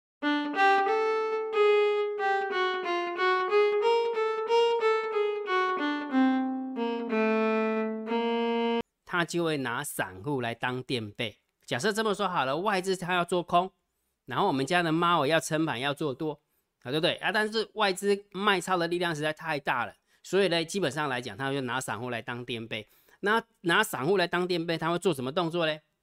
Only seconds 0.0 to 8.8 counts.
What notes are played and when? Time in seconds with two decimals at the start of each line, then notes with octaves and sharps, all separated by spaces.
0.23 D4
0.55 G4
0.88 A4
1.53 G#4
2.19 G4
2.52 F#4
2.84 F4
3.17 F#4
3.50 G#4
3.82 A#4
4.15 A4
4.48 A#4
4.81 A4
5.13 G#4
5.46 F#4
5.79 D4
6.11 C4
6.77 A#3
7.09 A3
8.08 A#3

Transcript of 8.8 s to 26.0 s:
他就会拿散户来当垫背。假设这么说好了，外资他要做空。然后我们家的猫要撑盘要做多啊，对不对啊？但是外资卖超的力量实在太大了，所以呢，基本上来讲，他就拿散户来当垫背。那拿散户来当垫背，他会做什么动作呢？